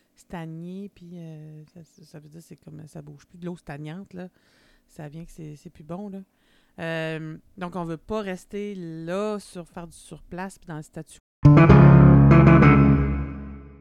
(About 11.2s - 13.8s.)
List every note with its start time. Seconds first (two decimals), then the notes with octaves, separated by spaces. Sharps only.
11.45 D3
11.57 E3
11.69 C#2 C#3 F3
12.31 E3
12.46 E3
12.62 D3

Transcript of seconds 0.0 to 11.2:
stagner, puis euh, ça, veut dire c'est comme ça bouge plus de l'eau stagnante, là. Ça vient que c'est plus bon, là. Euh, donc, on veut pas rester là, sur faire du surplace, puis dans le statu